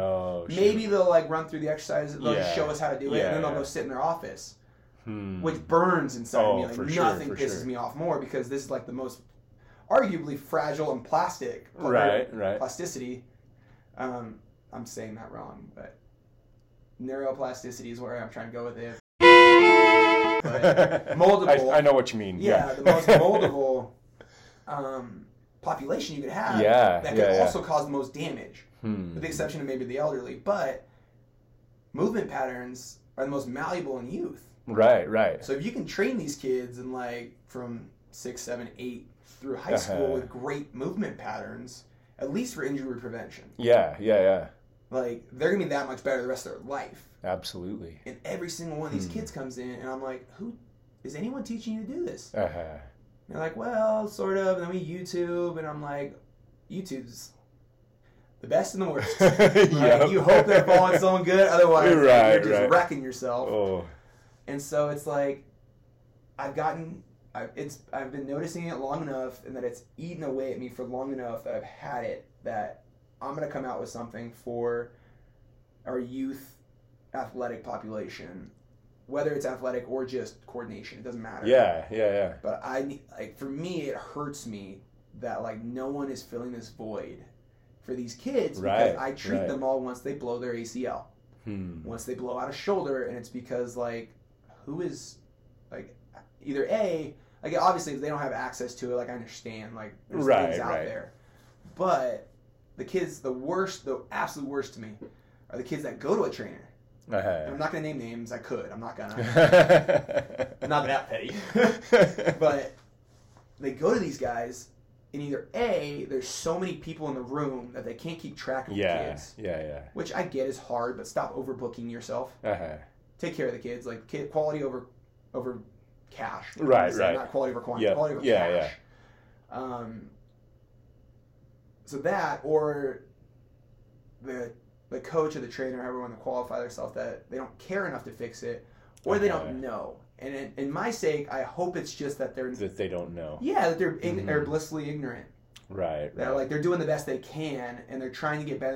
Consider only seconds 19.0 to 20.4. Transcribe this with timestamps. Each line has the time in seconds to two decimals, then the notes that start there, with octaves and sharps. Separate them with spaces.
19.21 F4 B4
19.62 E4 A4